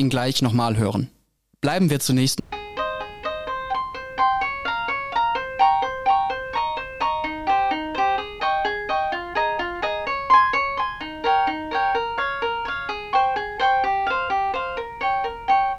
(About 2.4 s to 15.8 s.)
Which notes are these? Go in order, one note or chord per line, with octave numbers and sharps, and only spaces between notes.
G#4
C5 D#5
G#4
C5 D#5
C5
G5
C6
C5
G5 C6
C#5
F5 A#5
C#5
F5 A#5
C5
G5 A#5 C#6
C5
G5 A#5 C#6
C5
D#5 A#5 C#6
C5
D#5 A#5 C#6
D#4
G4 C5
D#4
G4 C5
G#4
D#5 G5 C#6
G#4
D#5 G5 C#6
F4
G#4 D#5 A#5
F4
G#4 D#5 A#5
C#5
G#5 C6
C#5
G#5 C6
D#4
A#4 C#5 G5
D#4
A#4 C#5 G5
A#4
C#5 F5
A#4
C#5 F5
G#4
C5 G5 C#6
G#4
C5 G5 C#6
G4
C5 F5
G4
C5 F5
A#4
C#5 G5
A#4
C#5 G5